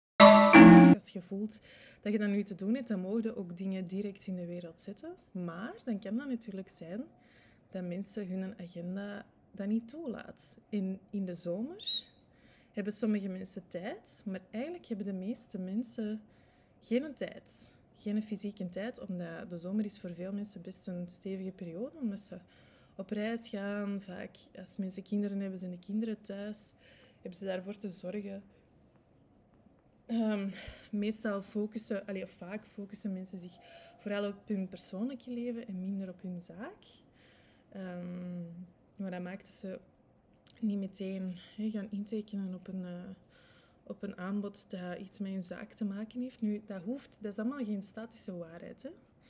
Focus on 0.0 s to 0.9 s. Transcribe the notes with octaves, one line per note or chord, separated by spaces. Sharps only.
G#3 D5 A5 B5 C#6 D6
F3 A3 C4 C#4 D#4 E4